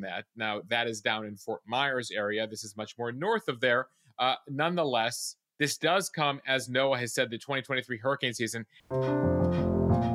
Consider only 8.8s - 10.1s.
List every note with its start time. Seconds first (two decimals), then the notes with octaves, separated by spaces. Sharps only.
8.91 C3
9.07 D4
9.23 F2
9.40 F2
9.57 F1
9.74 C3
9.89 A#2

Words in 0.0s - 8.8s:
that. Now, that is down in Fort Myers area. This is much more north of there. Uh, nonetheless, this does come as NOAA has said the 2023 hurricane season